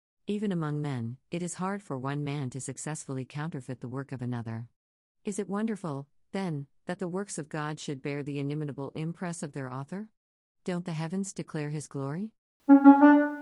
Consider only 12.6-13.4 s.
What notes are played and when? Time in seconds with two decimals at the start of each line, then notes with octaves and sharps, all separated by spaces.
12.68 C#4
12.84 C#4
13.00 D4